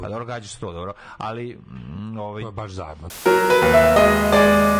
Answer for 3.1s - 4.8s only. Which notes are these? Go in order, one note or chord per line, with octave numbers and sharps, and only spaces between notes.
F#3 A#4
B4
D#2
E5
G#3 D#5
G#3 D5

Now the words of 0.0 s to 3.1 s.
Pa dobro, gađaš sto, dobro. Ali, mm, ovaj, To je baš zajebano.